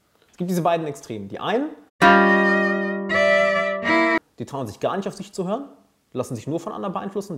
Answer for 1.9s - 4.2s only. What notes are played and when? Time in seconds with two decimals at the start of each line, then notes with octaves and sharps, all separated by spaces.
2.02 G3 C#4 F4 D#5
3.10 D5 E5
3.83 A#3 E4